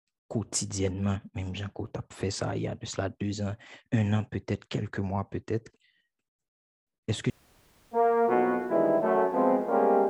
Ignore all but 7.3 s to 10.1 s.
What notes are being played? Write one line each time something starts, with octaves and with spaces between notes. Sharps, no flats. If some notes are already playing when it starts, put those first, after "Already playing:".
A#3
B1 F2 B2
G2 D#3 E3 G#3 E4
F#2 A3
F3 G#3 B3 C4
G3 G#3 A#3 B3 C#4 G4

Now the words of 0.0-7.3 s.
Quotidiennement, même Jean as fait ça il y a de cela deux ans, un an peut-être, quelques mois peut-être. Est-ce que